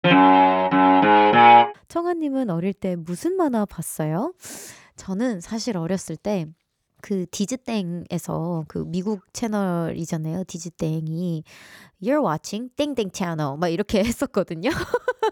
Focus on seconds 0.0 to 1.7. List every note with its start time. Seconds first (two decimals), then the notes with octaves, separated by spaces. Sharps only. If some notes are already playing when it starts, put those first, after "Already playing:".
0.04 F3
0.11 F#2
0.71 F#2
1.02 G#2
1.33 A#2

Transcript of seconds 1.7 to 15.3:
청아님은 어릴 때 무슨 만화 봤어요? 저는 사실 어렸을 때 그 디즈땡에서 그 미국 채널이잖아요. 디즈땡이 You're watching 땡땡 채널 막 이렇게 했었거든요.